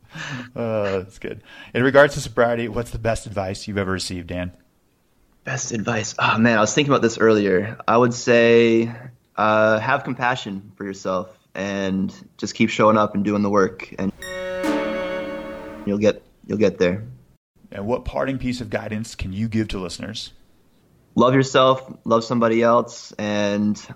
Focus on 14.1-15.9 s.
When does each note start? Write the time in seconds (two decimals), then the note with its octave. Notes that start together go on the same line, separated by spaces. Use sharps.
14.22 F#3 C#5 A#6
14.64 A3 D4 D#4